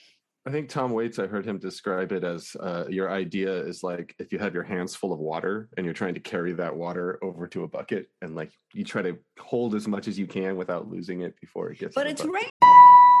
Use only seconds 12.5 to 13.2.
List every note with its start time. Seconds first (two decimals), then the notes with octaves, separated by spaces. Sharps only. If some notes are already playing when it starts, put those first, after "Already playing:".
12.62 B5